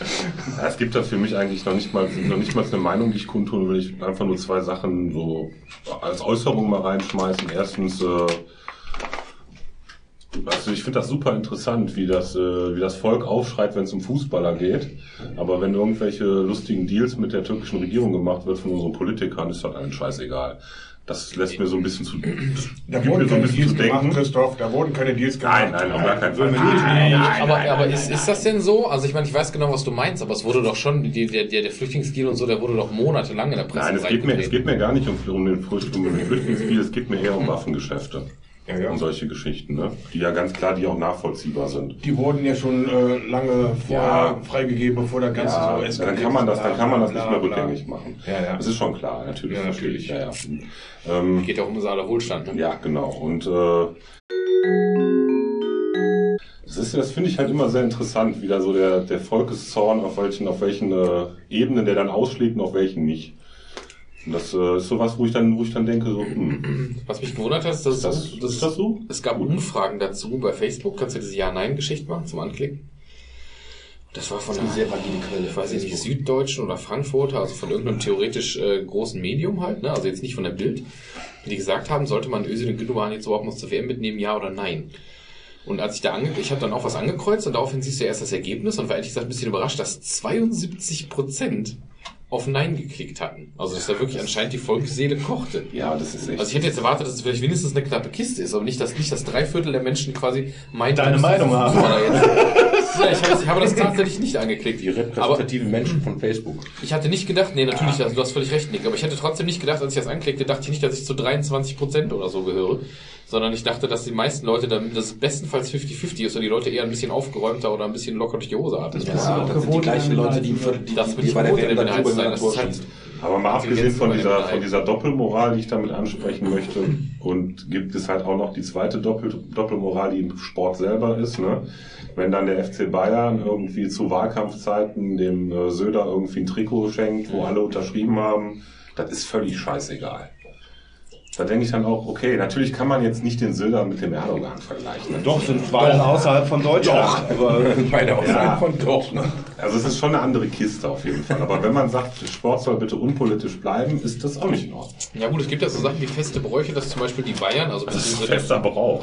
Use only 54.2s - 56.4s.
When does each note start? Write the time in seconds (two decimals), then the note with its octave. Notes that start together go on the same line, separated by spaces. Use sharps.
54.30 F#4 A#4
54.46 F#4
54.63 F#3 G#4
54.96 C4 F#4
55.29 A#3
55.62 D#4 F#4
55.94 F#3 G#4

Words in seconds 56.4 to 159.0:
das ist, das finde ich halt immer sehr interessant, wie da so der, der Volkeszorn auf welchen, auf welchen äh, Ebenen der dann ausschlägt und auf welchen nicht. Und das äh, ist sowas, wo ich dann, wo ich dann denke, so, hm, Was mich gewundert hat, ist, dass das, es so- ist das so? Es gab Umfragen dazu bei Facebook. Kannst du diese Ja-Nein-Geschichte machen zum Anklicken? Das war von einer sehr valide Quelle. ich weiß nicht, Süddeutschen oder Frankfurter, also von irgendeinem theoretisch äh, großen Medium halt, ne? also jetzt nicht von der Bild, die gesagt haben, sollte man Özil und Gündogan jetzt überhaupt noch zur WM mitnehmen, ja oder nein? Und als ich da ange ich habe dann auch was angekreuzt und daraufhin siehst du erst das Ergebnis und war ehrlich gesagt ein bisschen überrascht, dass 72 Prozent auf Nein geklickt hatten. Also dass da wirklich anscheinend die Volksseele kochte. Ja, das ist echt. Also ich hätte jetzt erwartet, dass es vielleicht wenigstens eine knappe Kiste ist, aber nicht, dass nicht das Dreiviertel der Menschen quasi meint, Deine Meinung haben. Ja, ich habe, das, ich habe das tatsächlich nicht angeklickt. Die Aber repräsentativen Menschen von Facebook. ich hatte nicht gedacht, nee, natürlich, du hast völlig recht, Nick, aber ich hätte trotzdem nicht gedacht, als ich das anklickte, dachte ich nicht, dass ich zu 23 Prozent oder so gehöre, sondern ich dachte, dass die meisten Leute, dann, dass es bestenfalls 50-50 ist und die Leute eher ein bisschen aufgeräumter oder ein bisschen locker durch die Hose atmen. Ja, das sind die gleichen Leute, die, die, Das bin die ich bei der WM dann sein, das das ist schießt. Aber mal abgesehen von dieser, von dieser Doppelmoral, die ich damit ansprechen möchte, und gibt es halt auch noch die zweite Doppel Doppelmoral, die im Sport selber ist, ne? Wenn dann der FC Bayern irgendwie zu Wahlkampfzeiten dem äh, Söder irgendwie ein Trikot schenkt, wo alle unterschrieben haben, das ist völlig scheißegal. Da denke ich dann auch, okay, natürlich kann man jetzt nicht den Söder mit dem Erdogan vergleichen. ne? Doch, sind Wahlen außerhalb von Deutschland. Aber Meine Aussage Ja. von doch. Ne? Also es ist schon eine andere Kiste auf jeden Fall. Aber wenn man sagt, Sport soll bitte unpolitisch bleiben, ist das auch nicht in Ordnung. Ja gut, es gibt ja so Sachen wie feste Bräuche, dass zum Beispiel die Bayern, also Das ist fester Brauch.